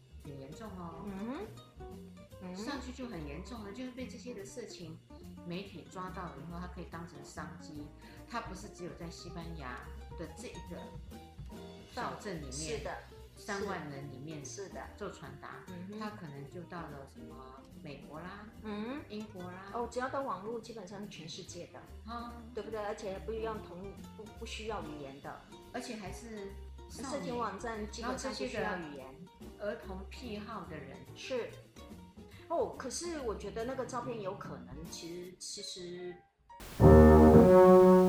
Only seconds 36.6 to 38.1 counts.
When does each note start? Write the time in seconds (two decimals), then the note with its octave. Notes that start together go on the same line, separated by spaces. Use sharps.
36.81 D#2
37.38 F#3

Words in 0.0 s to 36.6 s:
很严重哦。嗯，嗯，上去就很严重了，就是被这些的色情媒体抓到了以后，它可以当成商机。它不是只有在西班牙的这一个。小镇里面是的，三万人里面是的做传达，他可能就到了什么美国啦，嗯，英国啦，哦，只要到网络，基本上是全世界的，啊，对不对？而且不用同不不需要语言的，而且还是色情网站，基本上不需要语言。儿童癖好的人是，哦，可是我觉得那个照片有可能，其实其实